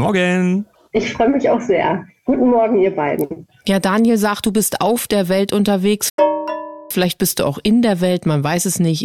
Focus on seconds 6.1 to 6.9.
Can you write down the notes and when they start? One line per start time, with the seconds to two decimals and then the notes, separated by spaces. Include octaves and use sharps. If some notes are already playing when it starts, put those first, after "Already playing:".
6.18 D#4 G4 D5 D#5 A#5 C#6
6.48 D#5 B5